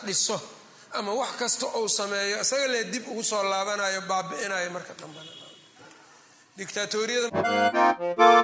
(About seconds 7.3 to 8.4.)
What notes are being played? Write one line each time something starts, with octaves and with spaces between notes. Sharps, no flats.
G2 D3 E3 F#3 G3 A3
G#2 A#3 F5 F#6
A#3 C4 D#4 F4 G5
F3
A#3 F4 A4 D6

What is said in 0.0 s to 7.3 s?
dhiso ama wax kasta uu sameeyo isaga lee dib ugu soo laabanayo baabi'inayo marka dambana dictatoriyada